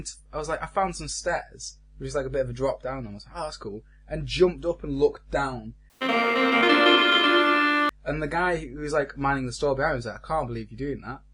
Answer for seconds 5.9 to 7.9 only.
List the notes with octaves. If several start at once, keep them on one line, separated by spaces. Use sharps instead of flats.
C4
A#3
C4
A#3
F4
D4
F4
F4
F4
D4